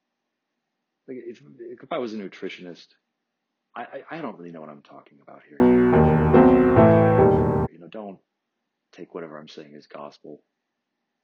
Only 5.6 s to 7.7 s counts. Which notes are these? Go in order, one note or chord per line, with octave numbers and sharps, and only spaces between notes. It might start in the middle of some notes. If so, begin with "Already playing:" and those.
Already playing: B1 B2 F#3
E1 D#2 D#3
B1 B2 F#3 C4 F#4
A2 E3 A3
E1 D#2 D#3 G3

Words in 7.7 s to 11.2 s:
You know, don't take whatever I'm saying as gospel.